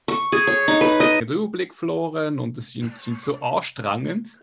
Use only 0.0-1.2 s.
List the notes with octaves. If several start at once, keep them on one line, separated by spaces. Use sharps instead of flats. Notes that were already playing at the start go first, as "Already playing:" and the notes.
C#6
G#4
C#5
D#4
B4
D#5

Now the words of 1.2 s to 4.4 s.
Überblick verloren und es scheint, scheint so anstrengend.